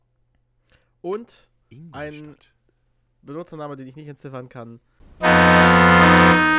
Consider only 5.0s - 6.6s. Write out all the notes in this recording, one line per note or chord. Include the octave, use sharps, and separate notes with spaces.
F2 F3 B3 D#4
F4
D#4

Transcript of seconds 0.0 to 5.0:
Und Ingolstadt. Benutzername, den ich nicht entziffern kann,